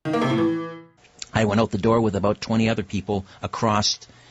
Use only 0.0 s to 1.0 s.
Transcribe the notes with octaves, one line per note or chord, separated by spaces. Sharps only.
D#3
A#3
C3
A2
E3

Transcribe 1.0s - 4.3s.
I went out the door with about 20 other people across,